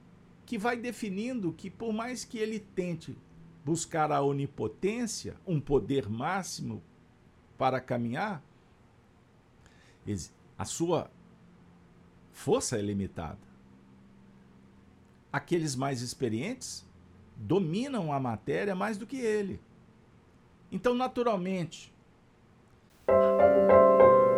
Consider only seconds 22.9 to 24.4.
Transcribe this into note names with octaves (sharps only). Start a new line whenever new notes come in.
G3 C5 E5
D5 F5
G3
C5 E5
B2 C5